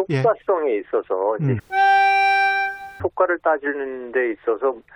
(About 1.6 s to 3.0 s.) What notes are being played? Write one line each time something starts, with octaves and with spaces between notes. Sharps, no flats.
G4 G5